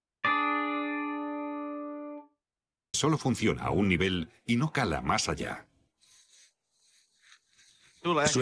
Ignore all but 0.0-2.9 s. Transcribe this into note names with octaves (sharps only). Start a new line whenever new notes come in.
D4 G#4 D5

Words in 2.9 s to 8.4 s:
solo funciona a un nivel y no cala más allá. Su